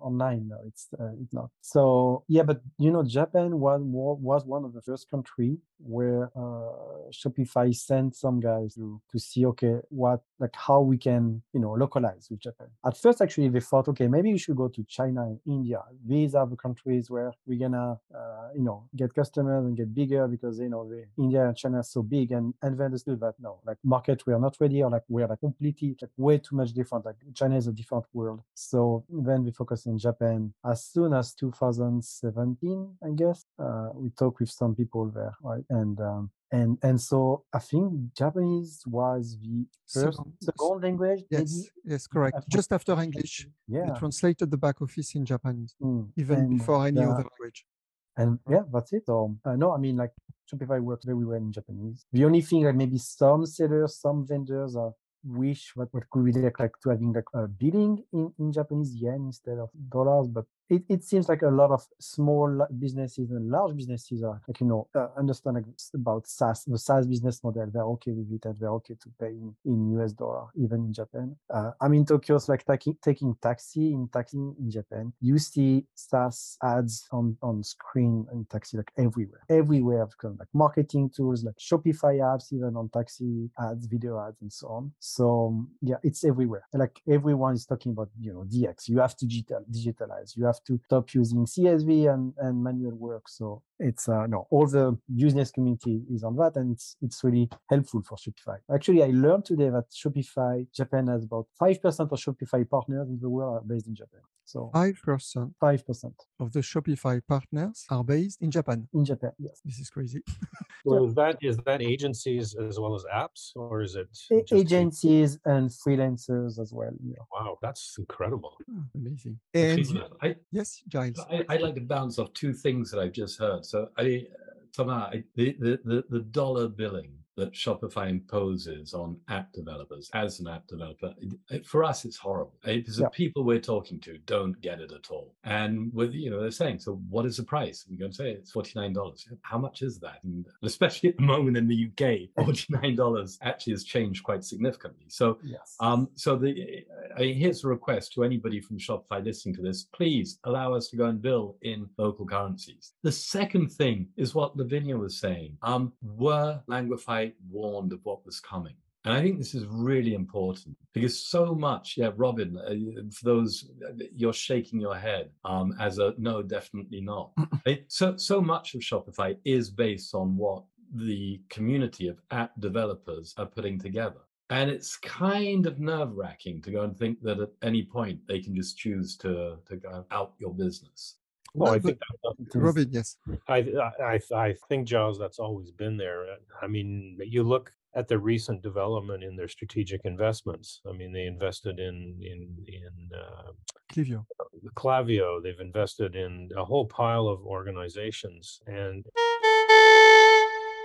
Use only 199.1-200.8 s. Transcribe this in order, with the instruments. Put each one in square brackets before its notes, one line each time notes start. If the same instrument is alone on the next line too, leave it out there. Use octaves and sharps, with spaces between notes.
[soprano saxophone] A#4
A4
A4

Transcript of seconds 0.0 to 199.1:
online no, it's uh, it's not. So yeah, but you know Japan was was one of the first country where uh, Shopify sent some guys to to see okay what like how we can you know localize with Japan. At first, actually, they thought okay maybe we should go to China and India. These are the countries where we're gonna uh, you know get customers and get bigger because you know the India and China are so big and and they understood that no like market we are not ready or like we are like completely like way too much different. Like China is a different world. So then we focus on Japan. As soon as 2017, I guess, uh, we talked with some people there, right? And um, and and so I think Japanese was the first second, second language. Yes, maybe? yes, correct. After Just after English, yeah, they translated the back office in Japanese, mm. even and, before any uh, other language. And yeah, that's it. So uh, no, I mean like Shopify works very well in Japanese. The only thing like maybe some sellers, some vendors are wish what, what could be like, like to having like a billing in, in Japanese yen instead of dollars, but it, it seems like a lot of small businesses and large businesses are like you know uh, understand about SaaS the SaaS business model. They're okay with it and they're okay to pay in, in US dollar even in Japan. Uh, I'm in Tokyo so like taking taking taxi in taxi in Japan. You see SaaS ads on on screen in taxi like everywhere. Everywhere like marketing tools like Shopify apps even on taxi ads video ads and so on. So yeah it's everywhere. Like everyone is talking about you know DX you have to digital digitalize. You have have to stop using CSV and, and manual work. So it's uh, no, all the business community is on that, and it's it's really helpful for Shopify. Actually, I learned today that Shopify Japan has about five percent of Shopify partners in the world are based in Japan. So five percent, five percent of the Shopify partners are based in Japan. In Japan, yes. This is crazy. well, is that is that agencies as well as apps, or is it agencies and freelancers as well? Yeah. Wow, that's incredible. Oh, amazing. And I, yes, Giles. I, I'd like to bounce off two things that I've just heard. So I, uh, Thomas, the, the, the, the dollar billing that Shopify imposes on app developers as an app developer, it, for us, it's horrible because yeah. the people we're talking to don't get it at all. And with, you know, they're saying, so what is the price? We're going to say it's $49. How much is that? And especially at the moment in the UK, $49 actually has changed quite significantly. So, yes. um, so the, uh, here's a request to anybody from Shopify listening to this, please allow us to go and bill in local currencies. The second thing is what Lavinia was saying. Um, were Langify warned of what was coming. And I think this is really important because so much, yeah, Robin, uh, for those, uh, you're shaking your head um, as a no, definitely not. so, so much of Shopify is based on what the community of app developers are putting together. And it's kind of nerve wracking to go and think that at any point they can just choose to, to go out your business. Well, I think that, Robin, yes. I, I I think Giles, that's always been there. I mean, you look at the recent development in their strategic investments. I mean, they invested in in in uh, Klaviyo. Klaviyo. They've invested in a whole pile of organizations, and